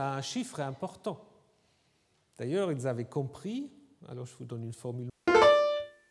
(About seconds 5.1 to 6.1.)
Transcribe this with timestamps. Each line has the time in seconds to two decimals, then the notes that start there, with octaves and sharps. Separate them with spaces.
5.27 F4
5.35 A4
5.42 D5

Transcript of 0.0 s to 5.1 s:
un chiffre important. D'ailleurs, ils avaient compris, alors je vous donne une formule